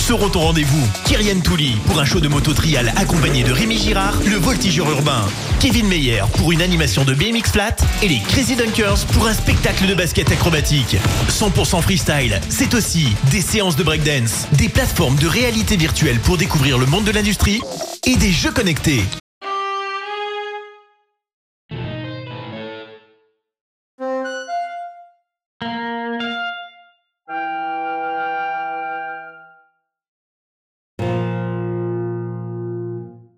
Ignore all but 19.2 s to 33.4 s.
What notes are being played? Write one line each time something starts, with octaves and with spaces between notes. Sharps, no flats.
G4
G#4
D#2 B2 D#3 F3 A3
G#2 B2 D#3 D#4
C5
A2 B4
A4 C#5
C4
F#6
F5
A#3
F5
E3 G5 F6
A#2 F3